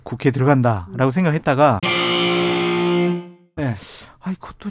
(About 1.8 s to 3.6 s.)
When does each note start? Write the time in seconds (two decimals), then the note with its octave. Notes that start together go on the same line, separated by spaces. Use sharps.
1.83 F3 D5